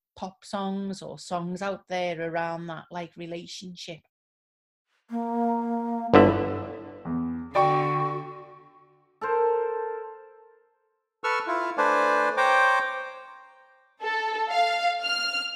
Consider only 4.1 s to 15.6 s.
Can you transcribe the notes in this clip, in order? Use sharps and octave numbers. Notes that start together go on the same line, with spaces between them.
A#3
G1 D3 E4 E5
E2
D3 F#4 D5 G5 C#6
A4 A#4 C5
A4 B4 C#6 E6 F6
E4 F4
A3 D4 B4 C5 D5 G#5
C5 C#5 G5 A#5 D6
A4
F5
F6